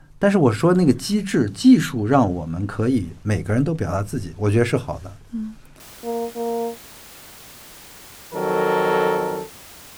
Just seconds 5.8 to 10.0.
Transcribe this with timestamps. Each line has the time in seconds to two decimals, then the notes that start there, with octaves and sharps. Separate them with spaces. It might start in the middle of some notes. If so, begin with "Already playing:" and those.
6.04 A#3
6.36 A#3
8.33 F2 D#3 F#3 A4 A#4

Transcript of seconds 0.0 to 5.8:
但是我说那个机制技术让我们可以每个人都表达自己，我觉得是好的。嗯